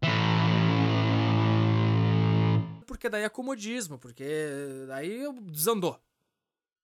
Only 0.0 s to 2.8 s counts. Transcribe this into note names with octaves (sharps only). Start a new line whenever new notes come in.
A2 E3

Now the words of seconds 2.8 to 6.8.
porque daí é comodismo, porque daí desandou.